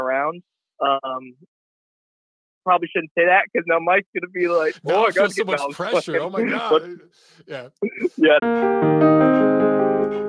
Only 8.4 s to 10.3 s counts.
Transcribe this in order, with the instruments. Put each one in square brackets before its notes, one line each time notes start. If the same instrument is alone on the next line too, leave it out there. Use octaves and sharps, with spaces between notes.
[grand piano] A#3
G4
D#3
D#4
C4
G#3
G#3
G4
G#3